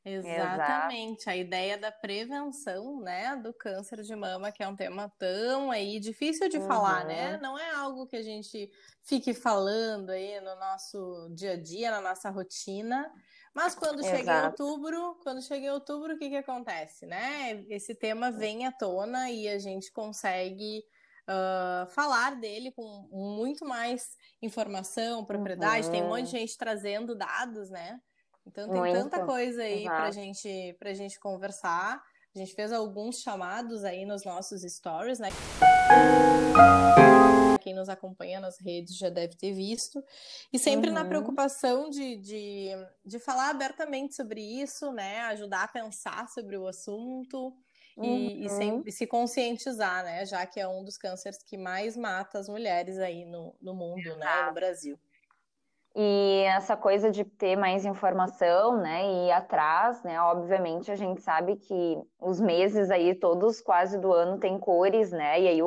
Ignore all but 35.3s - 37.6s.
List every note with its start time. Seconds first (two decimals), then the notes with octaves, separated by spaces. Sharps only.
35.62 F#5
35.90 D#3 B3 C4 G#5
36.55 F#2 C#4 F5 D#6
36.96 A3 C4 G4 G#4 C5 G5